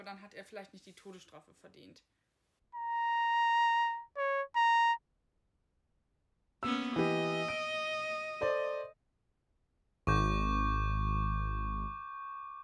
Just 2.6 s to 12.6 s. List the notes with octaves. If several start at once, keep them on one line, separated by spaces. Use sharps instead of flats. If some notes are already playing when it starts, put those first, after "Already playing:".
A#5
C#5
A#5
A#3 B3 C#4 E6
E3 G4 D#5
D7
A4 C5 D5
G#1 C#6 D6 G6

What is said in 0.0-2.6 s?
dann hat er vielleicht nicht die Todesstrafe verdient.